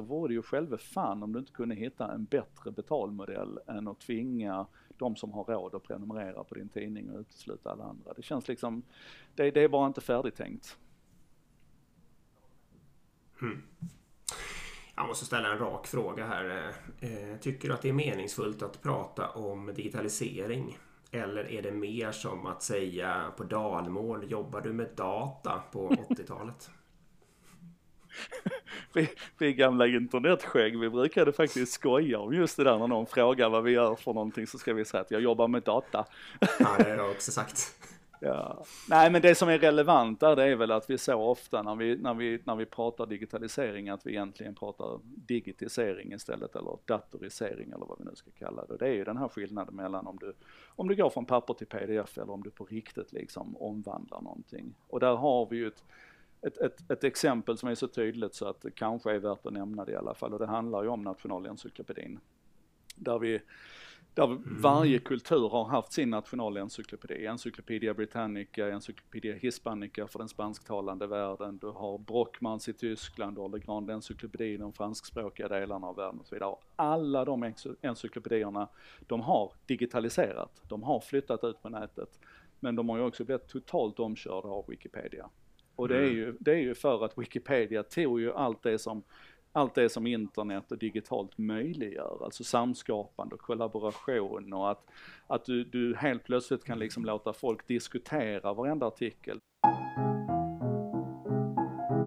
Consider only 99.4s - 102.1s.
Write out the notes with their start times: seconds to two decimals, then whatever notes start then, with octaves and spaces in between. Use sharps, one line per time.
99.64 C2 G#5
99.96 C3 G#3
100.28 E2 F5
100.61 B2 G#3
100.93 C2
101.25 C3 G#3
101.57 C2 G#5
101.78 F5
101.89 C3 E3 G#3